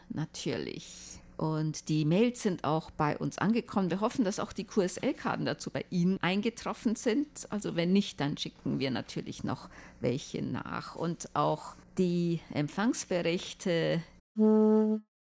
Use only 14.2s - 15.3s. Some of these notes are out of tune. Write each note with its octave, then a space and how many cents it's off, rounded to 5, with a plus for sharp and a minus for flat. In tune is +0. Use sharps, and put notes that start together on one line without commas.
A3 -30